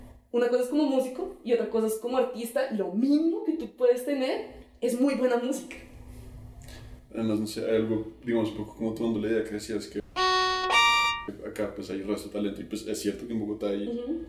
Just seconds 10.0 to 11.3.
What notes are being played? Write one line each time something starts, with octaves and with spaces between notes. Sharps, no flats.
F#4
A#5 D6